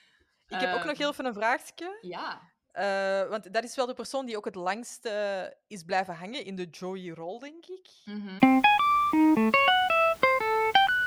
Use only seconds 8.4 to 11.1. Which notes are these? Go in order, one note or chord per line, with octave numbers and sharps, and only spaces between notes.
C4
G#5
D6
D#4
A3
C#5
F#5
E5
C5
A4
G5
F#6